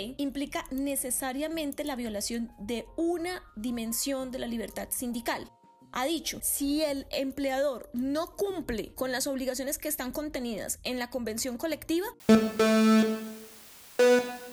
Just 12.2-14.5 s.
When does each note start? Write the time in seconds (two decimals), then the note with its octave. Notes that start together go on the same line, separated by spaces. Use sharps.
12.29 A3
12.59 A3
13.99 B3